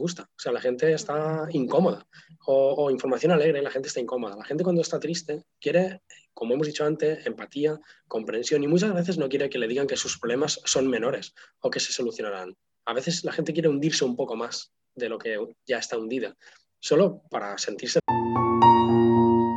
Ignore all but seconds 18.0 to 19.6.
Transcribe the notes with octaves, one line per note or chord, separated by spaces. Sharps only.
A#2 A5
A#2 C#6
A#2 A#5
A#2
A#2